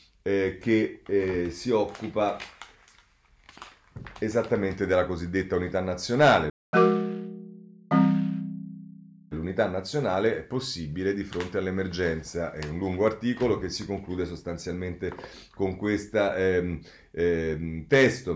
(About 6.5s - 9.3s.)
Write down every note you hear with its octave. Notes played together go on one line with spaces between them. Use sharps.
F3 G#3 F#4 A#4 D6
E3 G3 C4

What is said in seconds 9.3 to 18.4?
L'unità nazionale è possibile di fronte all'emergenza. È un lungo articolo che si conclude sostanzialmente con questo ehm, ehm, testo.